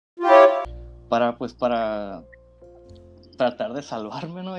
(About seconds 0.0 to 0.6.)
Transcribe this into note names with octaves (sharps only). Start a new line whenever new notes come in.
E4 F4 G4 C#5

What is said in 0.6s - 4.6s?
para, pues, para tratar de salvarme, ¿no?